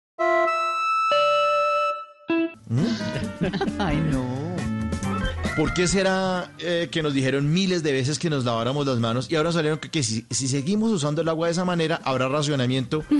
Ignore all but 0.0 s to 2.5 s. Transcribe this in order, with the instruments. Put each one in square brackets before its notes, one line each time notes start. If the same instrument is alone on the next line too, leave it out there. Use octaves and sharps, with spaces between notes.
[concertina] F4 E5
E6
[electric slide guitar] D5
E4